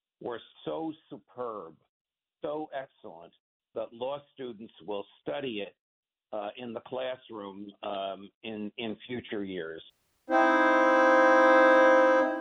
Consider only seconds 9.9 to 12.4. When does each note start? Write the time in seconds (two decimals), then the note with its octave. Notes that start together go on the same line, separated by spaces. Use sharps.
10.30 C4 D#4 E4 C5